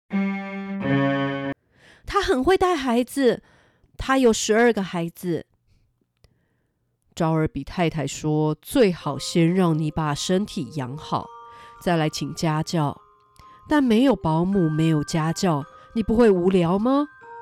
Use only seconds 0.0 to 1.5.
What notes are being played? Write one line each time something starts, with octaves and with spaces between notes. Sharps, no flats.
G3
C#3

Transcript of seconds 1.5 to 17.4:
她很会带孩子，她有十二个孩子。昭尔比太太说：“最好先让你把身体养好，再来请家教。但没有保姆，没有家教，你不会无聊吗？